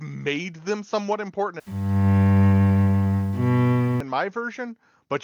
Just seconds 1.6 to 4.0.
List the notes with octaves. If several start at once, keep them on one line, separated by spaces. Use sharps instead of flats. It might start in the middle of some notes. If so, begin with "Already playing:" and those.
G2
B2